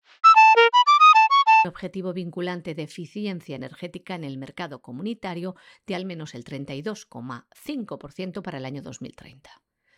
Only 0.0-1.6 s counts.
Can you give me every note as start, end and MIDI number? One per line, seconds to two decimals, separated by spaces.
0.24 0.34 88
0.36 0.56 81
0.56 0.67 70
0.73 0.81 83
0.87 0.97 86
0.99 1.12 87
1.14 1.26 81
1.30 1.42 85
1.46 1.61 81